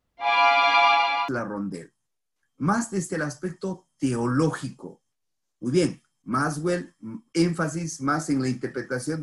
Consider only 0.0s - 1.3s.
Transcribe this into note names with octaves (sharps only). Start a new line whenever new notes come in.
F5 G#5 B5 D6 F6